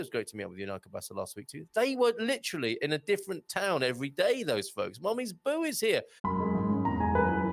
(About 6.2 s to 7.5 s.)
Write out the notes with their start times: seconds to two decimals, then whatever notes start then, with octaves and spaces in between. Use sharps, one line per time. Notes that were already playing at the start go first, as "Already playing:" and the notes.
6.24 F#2 B5
6.40 G#3
6.55 G#2
6.70 C#4
6.85 E2 A#5
7.00 G#3 G#5
7.15 F#2 B4
7.31 E3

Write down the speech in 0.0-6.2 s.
It was great to meet up with you in Alcobaça last week, too. They were literally in a different town every day, those folks. Mommy's Boo is here.